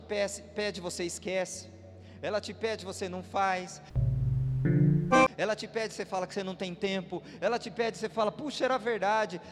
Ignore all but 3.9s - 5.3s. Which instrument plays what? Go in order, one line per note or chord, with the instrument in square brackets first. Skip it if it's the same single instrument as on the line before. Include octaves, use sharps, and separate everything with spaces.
[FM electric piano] A1 [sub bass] C3
[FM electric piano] D3 F3
[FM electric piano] B3 D#4 [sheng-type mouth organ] C5 G5 D6